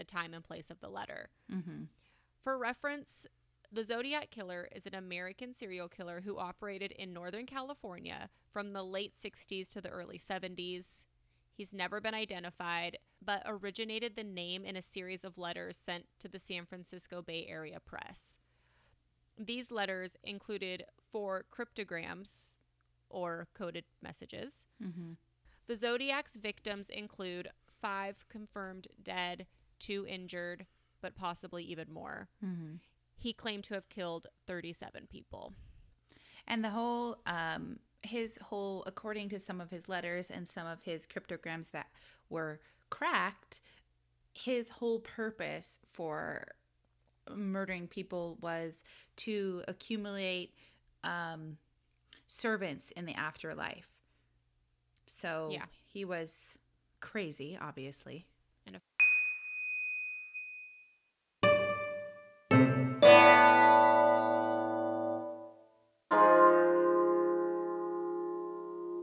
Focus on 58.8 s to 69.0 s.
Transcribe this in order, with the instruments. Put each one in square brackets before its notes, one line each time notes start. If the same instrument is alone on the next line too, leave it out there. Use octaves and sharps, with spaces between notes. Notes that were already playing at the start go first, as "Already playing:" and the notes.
[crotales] D#7
[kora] D5
[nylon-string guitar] C3 C4 [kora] A4
[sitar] A2 B3 [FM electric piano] D5
[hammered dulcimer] F3 G#3 D#4 F4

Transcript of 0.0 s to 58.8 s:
the time and place of the letter. Mm-hmm. For reference, the Zodiac Killer is an American serial killer who operated in Northern California from the late 60s to the early 70s. He's never been identified, but originated the name in a series of letters sent to the San Francisco Bay Area press. These letters included four cryptograms or coded messages. Mm-hmm. The Zodiac's victims include five confirmed dead, two injured, but possibly even more. Mm-hmm. He claimed to have killed 37 people. And the whole, um, his whole, according to some of his letters and some of his cryptograms that were cracked, his whole purpose for murdering people was to accumulate um, servants in the afterlife. So Yeah. he was crazy, obviously. And a